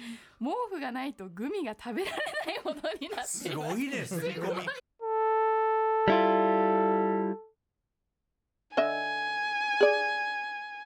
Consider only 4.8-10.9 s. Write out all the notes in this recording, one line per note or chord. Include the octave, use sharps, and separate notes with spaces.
A4
G3 E4 F4
D3 D#5 E5 G#5
G#4 D5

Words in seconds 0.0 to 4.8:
毛布がないとグミが食べられないほどになってすいますごいねすり込すごい